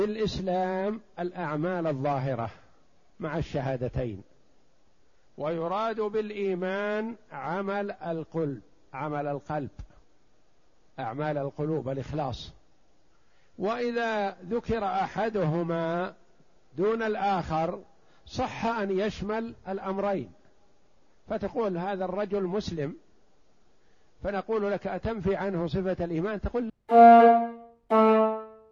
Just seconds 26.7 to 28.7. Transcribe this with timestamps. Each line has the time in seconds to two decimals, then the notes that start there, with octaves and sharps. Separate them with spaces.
26.91 A#3
27.91 A3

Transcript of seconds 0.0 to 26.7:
بالإسلام الأعمال الظاهرة. مع الشهادتين. ويراد بالإيمان عمل القلب عمل القلب أعمال القلوب الإخلاص. وإذا ذكر أحدهما دون الآخر صح أن يشمل الأمرين. فتقول هذا الرجل مسلم فنقول لك أتنفي عنه صفة الإيمان؟ تقول